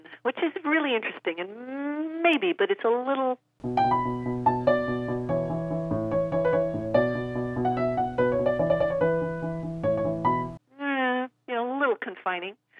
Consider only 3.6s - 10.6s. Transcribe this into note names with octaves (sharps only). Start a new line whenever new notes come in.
B2
G5
B2
B5
B2
B2
B2 A5
B2 D5
B2
B2
E3 C#5
E3
E3
A2
E3 C#5
E3 C#5
B4
E3 C#5
A2
B2 D5
B2
B2
B2
F#5
B2 E5
B2 F#5
B2 B4
C#5
B2
D5
E3 D5
D5
E3 D5
C#5
E3 B4
E3
E3
E3
A2 C#5
C#5
E3
B2 B5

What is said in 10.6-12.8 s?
eh, you know, a little confining.